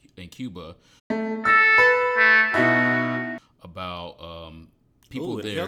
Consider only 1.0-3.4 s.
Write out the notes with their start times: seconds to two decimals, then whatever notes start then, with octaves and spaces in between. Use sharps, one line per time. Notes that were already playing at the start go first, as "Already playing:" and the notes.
1.10 A3
1.45 A4 E6 A#6
1.78 B4
2.18 A3
2.54 B2 D#4 E4 F#4